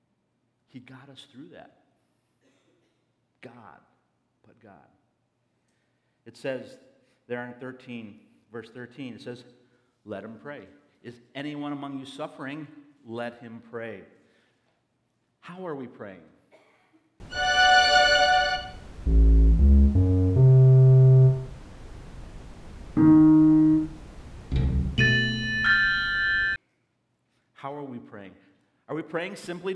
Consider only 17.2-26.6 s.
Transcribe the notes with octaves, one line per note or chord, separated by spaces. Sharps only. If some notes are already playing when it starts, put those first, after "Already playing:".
D5 F#5 F#6
A1
C#2
F#2
C3
D#3
D1 C2
B2 A3 A6 D#7 F#7
F6 G6 A6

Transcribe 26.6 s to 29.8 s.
How are we praying? Are we praying simply